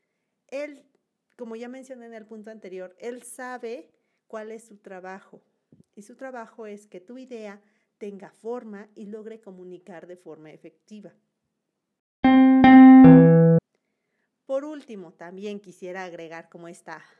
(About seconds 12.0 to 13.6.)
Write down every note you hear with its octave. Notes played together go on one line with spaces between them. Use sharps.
C4
C4
E3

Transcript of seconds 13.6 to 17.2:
Por último, también quisiera agregar como esta,